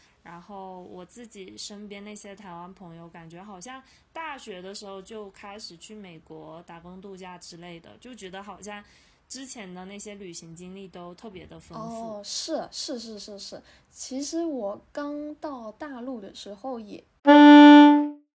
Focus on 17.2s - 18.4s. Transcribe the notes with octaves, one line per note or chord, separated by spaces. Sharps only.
D4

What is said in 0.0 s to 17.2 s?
然后我自己身边那些台湾朋友，感觉好像大学的时候就开始去美国打工度假之类的，就觉得好像之前的那些旅行经历都特别的丰富。哦，是是是是是。其实我刚到大陆的时候，也